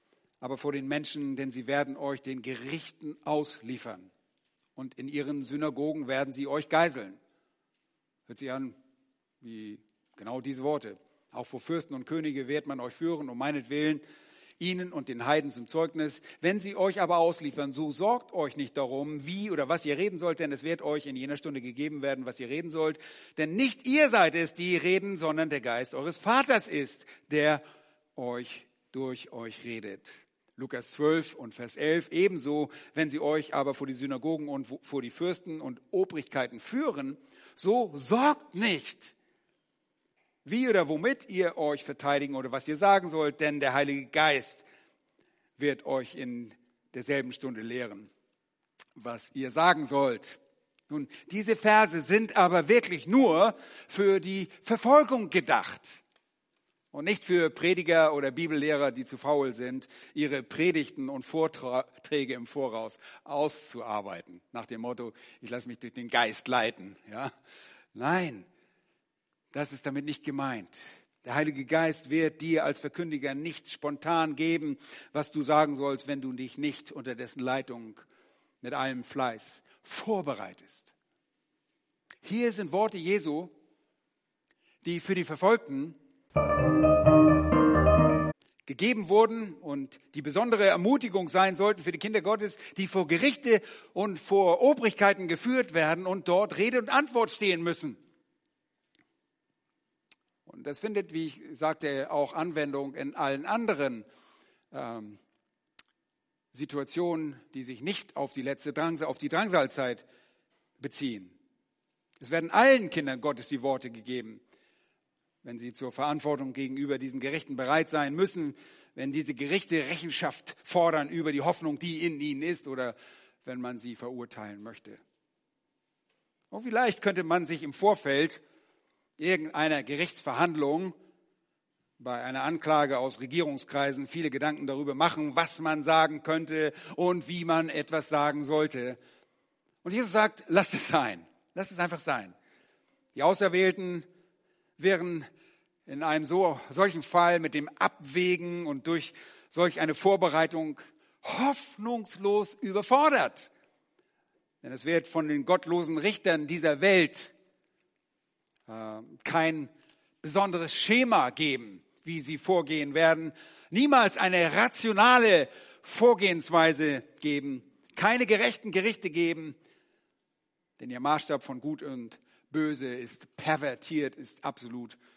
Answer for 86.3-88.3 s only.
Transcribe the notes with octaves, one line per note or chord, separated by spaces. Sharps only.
D2 D5
D5
C3 D#3 C5
D2 D#5
C3 D#3 D#5
D#2 D5
D#3 A#3 C5
D#2 D5
D#5
D#3 A#3 D#5
D5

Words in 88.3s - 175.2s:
gegeben wurden und die besondere Ermutigung sein sollten für die Kinder Gottes, die vor Gerichte und vor Obrigkeiten geführt werden und dort Rede und Antwort stehen müssen. Und das findet, wie ich sagte, auch Anwendung in allen anderen ähm, Situationen, die sich nicht auf die letzte Drangsal, auf die Drangsalzeit beziehen. Es werden allen Kindern Gottes die Worte gegeben, wenn sie zur Verantwortung gegenüber diesen Gerichten bereit sein müssen, wenn diese Gerichte Rechenschaft fordern über die Hoffnung, die in ihnen ist, oder wenn man sie verurteilen möchte. Und vielleicht könnte man sich im Vorfeld irgendeiner Gerichtsverhandlung bei einer Anklage aus Regierungskreisen viele Gedanken darüber machen, was man sagen könnte und wie man etwas sagen sollte. Und Jesus sagt, lasst es sein. Lasst es einfach sein. Die Auserwählten wären in einem so, solchen Fall mit dem Abwägen und durch solch eine Vorbereitung hoffnungslos überfordert. Denn es wird von den gottlosen Richtern dieser Welt äh, kein besonderes Schema geben, wie sie vorgehen werden. Niemals eine rationale Vorgehensweise geben. Keine gerechten Gerichte geben. Denn ihr Maßstab von Gut und Böse ist pervertiert, ist absolut